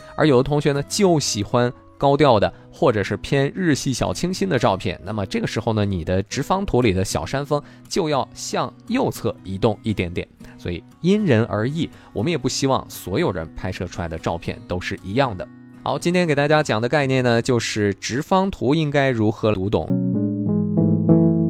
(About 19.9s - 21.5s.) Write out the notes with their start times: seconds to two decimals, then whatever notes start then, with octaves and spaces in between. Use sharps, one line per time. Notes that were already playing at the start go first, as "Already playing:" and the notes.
Already playing: B2 F#3 C#4
20.13 A2 G#3 D4
20.46 G#2 E3 G#3
20.77 G#2 E3 A3
21.08 F#2 E3 A3 E4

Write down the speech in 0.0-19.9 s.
而有的同学呢，就喜欢。高调的，或者是偏日系小清新的照片，那么这个时候呢，你的直方图里的小山峰就要向右侧移动一点点，所以因人而异。我们也不希望所有人拍摄出来的照片都是一样的。好，今天给大家讲的概念呢，就是直方图应该如何读懂。